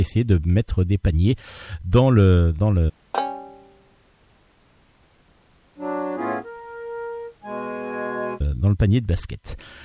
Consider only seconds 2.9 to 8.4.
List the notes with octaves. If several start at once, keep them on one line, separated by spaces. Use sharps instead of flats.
G3 C#4
F#3 D4
A2 B3 C#4 E4 F4 G#4
A#4
B2 G#3 G#5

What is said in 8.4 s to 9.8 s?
panier de basket.